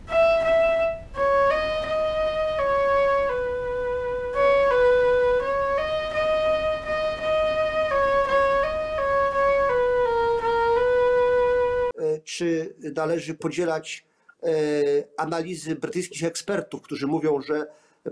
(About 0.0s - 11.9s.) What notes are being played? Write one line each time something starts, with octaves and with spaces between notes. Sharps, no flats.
E5
E5
C#5
D#5
D#5
C#5
B4
C#5
B4
C#5
D#5
D#5
D#5
D#5
C#5
C#5
D#5
C#5
C#5
B4
A#4
A#4
B4